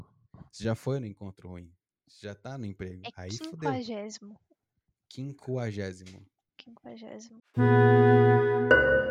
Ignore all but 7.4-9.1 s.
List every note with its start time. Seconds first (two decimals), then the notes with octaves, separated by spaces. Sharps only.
7.57 A#2 B3 G#4
8.71 C#2 C5